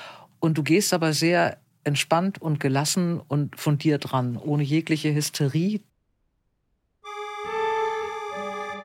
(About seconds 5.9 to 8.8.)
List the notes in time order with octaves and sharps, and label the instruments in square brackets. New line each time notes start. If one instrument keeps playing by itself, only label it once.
[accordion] G#4 D6
[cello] A4
G3 D5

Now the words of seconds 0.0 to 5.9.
Und du gehst aber sehr entspannt und gelassen und fundiert dran, ohne jegliche Hysterie.